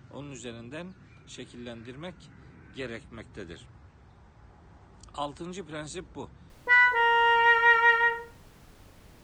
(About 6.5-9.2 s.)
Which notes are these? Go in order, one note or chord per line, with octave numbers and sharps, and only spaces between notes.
B4
A#4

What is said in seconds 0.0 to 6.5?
onun üzerinden şekillendirmek gerekmektedir. Altıncı prensip bu.